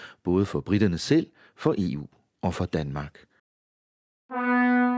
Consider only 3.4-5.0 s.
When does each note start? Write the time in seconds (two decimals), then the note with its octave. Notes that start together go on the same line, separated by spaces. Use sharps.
4.33 B3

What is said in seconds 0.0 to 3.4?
både for britterne selv, for EU og for Danmark.